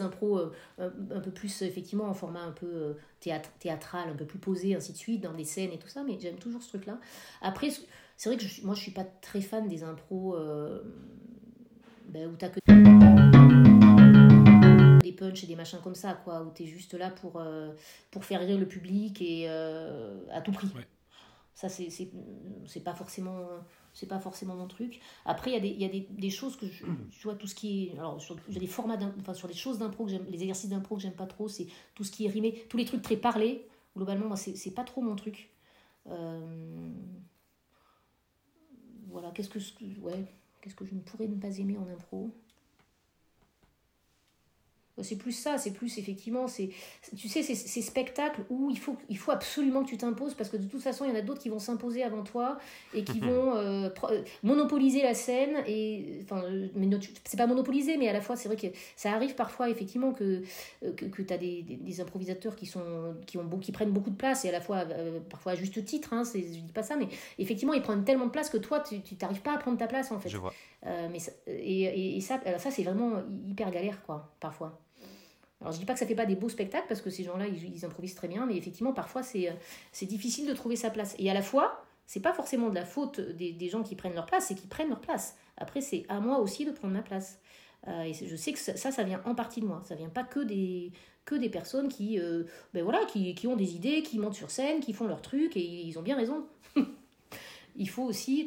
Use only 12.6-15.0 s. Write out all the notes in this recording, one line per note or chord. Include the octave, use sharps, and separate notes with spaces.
G#2 G#3
G#2
F#2
C#3
C#3 B3
C#3
G#2
G#2
C#3 G#3
C#3
G#2
G#2
C#3 F#3
C#3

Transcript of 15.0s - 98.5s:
des punchs et des machins comme ça, quoi, où t'es juste là pour, euh, pour faire rire le public et euh, à tout prix. Ça, c'est, c'est, pas forcément c'est pas forcément mon truc. Après, il y a des, y a des, des choses que je, tu vois, tout ce qui est. Alors, sur, des formats, enfin, sur les choses d'impro que j'aime, les exercices d'impro que j'aime pas trop, c'est tout ce qui est rimé, tous les trucs très parlés. Globalement, moi, c'est, c'est pas trop mon truc. Euh, voilà, qu'est-ce que, ouais, qu'est-ce que je ne pourrais ne pas aimer en impro? C'est plus ça, c'est plus effectivement, c'est tu sais, ces, ces spectacles où il faut, il faut absolument que tu t'imposes parce que de toute façon, il y en a d'autres qui vont s'imposer avant toi et qui vont euh, euh, monopoliser la scène. Et enfin, mais c'est pas monopoliser, mais à la fois, c'est vrai que ça arrive parfois effectivement que, euh, que, que tu as des, des, improvisateurs qui, sont, qui, ont, qui prennent beaucoup de place et à la fois, parfois à juste titre, hein, je dis pas ça, mais effectivement, ils prennent tellement de place que toi, tu t'arrives pas à prendre ta place en fait. Je vois. mais et, et, ça, ça c'est vraiment hyper galère, quoi, parfois. Alors je dis pas que ça fait pas des beaux spectacles parce que ces gens-là ils, improvisent très bien, mais effectivement parfois c'est euh, c'est difficile de trouver sa place. Et à la fois c'est pas forcément de la faute des, gens qui prennent leur place, c'est qu'ils prennent leur place. Après c'est à moi aussi de prendre ma place. Euh, et je sais que ça, ça vient en partie de moi. Ça vient pas que des que des personnes qui euh, ben voilà qui, qui, ont des idées, qui montent sur scène, qui font leur truc et ils ont bien raison. Il faut aussi